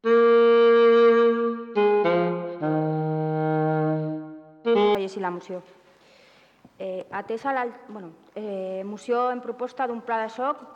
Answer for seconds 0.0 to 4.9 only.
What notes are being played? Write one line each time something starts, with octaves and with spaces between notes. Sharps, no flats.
A#3
G#3
F3
D#3
A#3
G#3